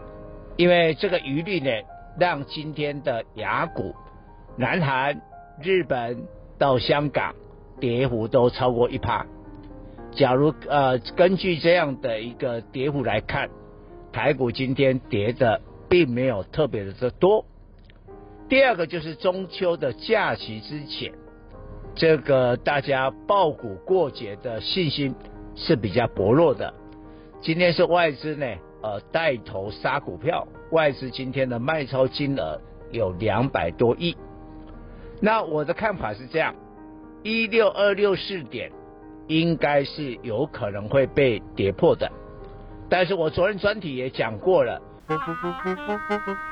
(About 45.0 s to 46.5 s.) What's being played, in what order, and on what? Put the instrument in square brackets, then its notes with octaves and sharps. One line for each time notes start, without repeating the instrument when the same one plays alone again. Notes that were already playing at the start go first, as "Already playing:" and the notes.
[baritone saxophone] D#3 [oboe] C#4
[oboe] C4
[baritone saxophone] E3 [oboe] B3
[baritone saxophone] F3 [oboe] C4
[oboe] D#4
[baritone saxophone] F#3
[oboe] D4
[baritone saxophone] G#3
[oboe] D#4
[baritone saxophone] G#3
G3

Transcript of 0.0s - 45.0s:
因为这个疑虑呢，让今天的雅股、南韩、日本到香港跌幅都超过一趴。假如呃根据这样的一个跌幅来看，台股今天跌的并没有特别的多。第二个就是中秋的假期之前，这个大家抱股过节的信心是比较薄弱的。今天是外资呢，呃，带头杀股票，外资今天的卖超金额有两百多亿。那我的看法是这样，一六二六四点应该是有可能会被跌破的，但是我昨天专题也讲过了。